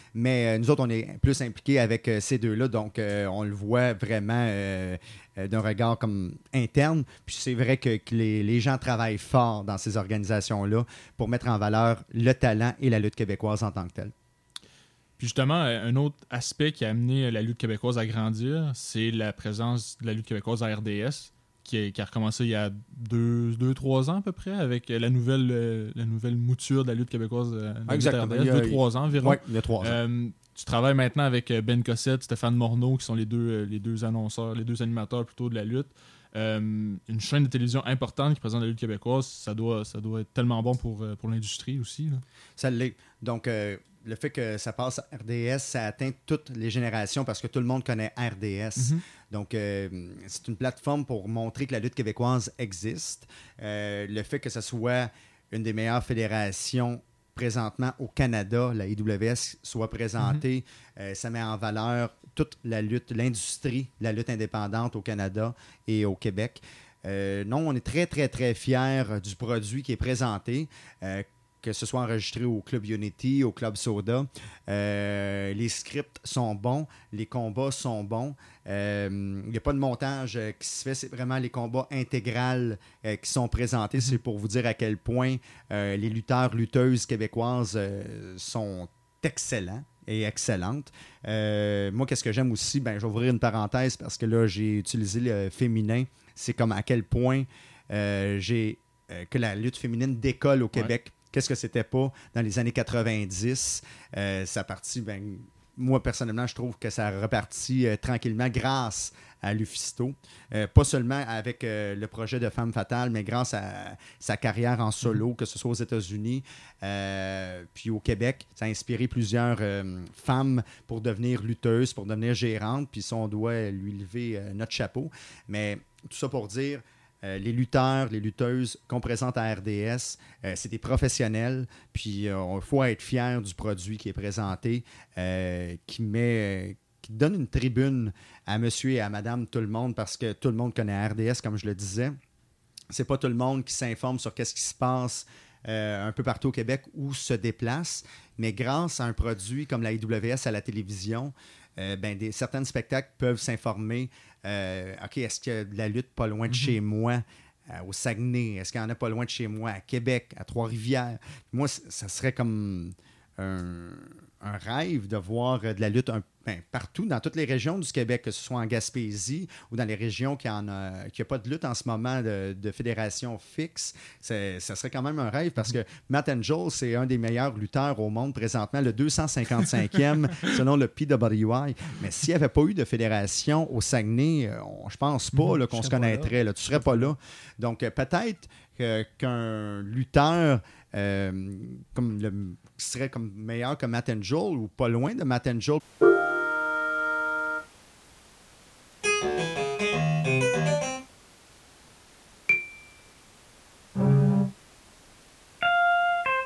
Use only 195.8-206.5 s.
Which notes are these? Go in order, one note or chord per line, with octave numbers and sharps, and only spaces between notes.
D3 D#4 F4 G4 A#4
G#4
D2
E3
C#3
G#3
D#2
C3
B4
D#2
D4
C4
D7
C#3 G3
F5
C5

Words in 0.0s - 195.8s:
Mais euh, nous autres, on est plus impliqués avec euh, ces deux-là, donc euh, on le voit vraiment euh, d'un regard comme interne. Puis c'est vrai que, que les, les gens travaillent fort dans ces organisations-là pour mettre en valeur le talent et la lutte québécoise en tant que telle. Puis justement, euh, un autre aspect qui a amené la lutte québécoise à grandir, c'est la présence de la lutte québécoise à RDS, qui a, qui a recommencé il y a deux, deux, trois ans à peu près, avec la nouvelle, euh, la nouvelle mouture de la lutte québécoise euh, Exactement. Il y a- deux, trois ans environ. Oui, il y a trois ans. Euh, tu travailles maintenant avec Ben Cossette, Stéphane Morneau, qui sont les deux, les deux annonceurs, les deux animateurs plutôt de la lutte. Une chaîne de télévision importante qui présente la lutte québécoise, ça doit, ça doit être tellement bon pour, pour l'industrie aussi. là. Ça l'est. Donc, le fait que ça passe à RDS, ça atteint toutes les générations parce que tout le monde connaît RDS. Donc, euh, c'est une plateforme pour montrer que la lutte québécoise existe. Euh, le fait que ce soit une des meilleures fédérations présentement au Canada, la IWS, soit présentée, euh, ça met en valeur toute la lutte, l'industrie, la lutte indépendante au Canada et au Québec. Euh, non, on est très, très, très fiers du produit qui est présenté. euh, que ce soit enregistré au Club Unity, au Club Soda. Euh, les scripts sont bons, les combats sont bons. Euh, Il n'y a pas de montage euh, qui se fait, c'est vraiment les combats intégrales euh, qui sont présentés. C'est pour vous dire à quel point euh, les lutteurs, lutteuses québécoises euh, sont excellents et excellentes. Euh, moi, qu'est-ce que j'aime aussi? Ben, je vais ouvrir une parenthèse parce que là, j'ai utilisé le féminin. C'est comme à quel point euh, j'ai euh, que la lutte féminine décolle au Québec. Qu'est-ce que c'était pas dans les années 90? Euh, ça a parti, ben, moi, personnellement, je trouve que ça a reparti euh, tranquillement grâce à Lufisto. Euh, pas seulement avec euh, le projet de Femme Fatale, mais grâce à sa carrière en solo, que ce soit aux États-Unis, euh, puis au Québec. Ça a inspiré plusieurs femmes pour devenir lutteuses, pour devenir gérantes, puis ça, on doit lui lever notre chapeau. Mais tout ça pour dire, euh, les lutteurs, les lutteuses qu'on présente à RDS, euh, c'est des professionnels, puis il faut être fier du produit qui est présenté, euh, qui met, euh, qui donne une tribune à monsieur et à madame tout le monde, parce que tout le monde connaît RDS, comme je le disais. C'est pas tout le monde qui s'informe sur qu'est-ce qui se passe euh, un peu partout au Québec ou se déplace, mais grâce à un produit comme la IWS à la télévision, euh, ben, certains spectacles peuvent s'informer. Euh, OK, est-ce qu'il y a de la lutte pas loin de chez moi? euh, au Saguenay, est-ce qu'il y en a pas loin de chez moi, à Québec, à Trois-Rivières? Moi, ça serait comme un, un rêve de voir euh, de la lutte un- ben, partout, dans toutes les régions du Québec, que ce soit en Gaspésie ou dans les régions qui n'ont pas de lutte en ce moment de, de fédération fixe. Ça serait quand même un rêve parce que Matt Angel, c'est un des meilleurs lutteurs au monde présentement, le 255e selon le PWI. Mais s'il n'y avait pas eu de fédération au Saguenay, euh, on- je pense pas là, qu'on se connaîtrait. Là. Tu serais pas là. Donc, euh, peut-être qu'un lutteur euh, comme le, qui serait comme meilleur que Matt Angel ou pas loin de Matt Angel,